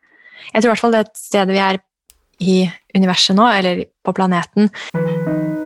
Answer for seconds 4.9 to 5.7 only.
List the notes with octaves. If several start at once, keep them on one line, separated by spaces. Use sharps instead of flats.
D#3 F3 B4
D#4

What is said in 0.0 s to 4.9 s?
Jeg tror i hvert fall det er et sted vi er i universet nå, eller på planeten,